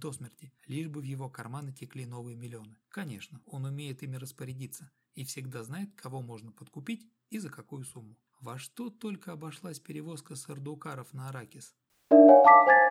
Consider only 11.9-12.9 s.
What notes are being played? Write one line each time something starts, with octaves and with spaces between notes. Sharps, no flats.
D4 D#4 A#4 D5 E5
C#5 F5 F#5 G#5
F5 A5 D6 B6
C5 G#5 G#6 A6